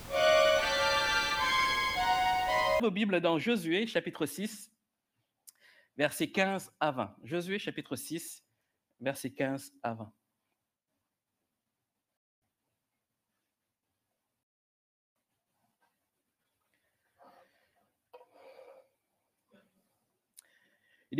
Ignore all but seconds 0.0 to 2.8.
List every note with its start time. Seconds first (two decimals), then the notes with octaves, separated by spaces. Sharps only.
0.12 C#5 D#5 F5 C#6 D6 F#6
0.61 A5 D6 F6 G6 B6
1.40 C6 G#6 C7 C#7
1.97 F#5 A#5
2.47 C#5 D#5 B5 C6